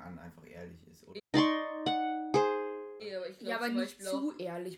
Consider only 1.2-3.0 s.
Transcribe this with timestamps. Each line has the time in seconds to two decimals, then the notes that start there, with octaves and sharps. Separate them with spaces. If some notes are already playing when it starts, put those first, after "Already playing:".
1.34 D#4 D5 C6 C#6
1.86 F#5
2.34 G#4 C5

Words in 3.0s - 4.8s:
Eh, aber ich Ja, aber nicht zu ehrlich.